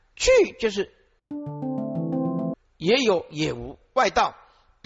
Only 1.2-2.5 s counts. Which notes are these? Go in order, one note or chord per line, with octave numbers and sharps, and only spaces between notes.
D4
D3
C4
A3
E3
C4
F3
A3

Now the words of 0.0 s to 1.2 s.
具就是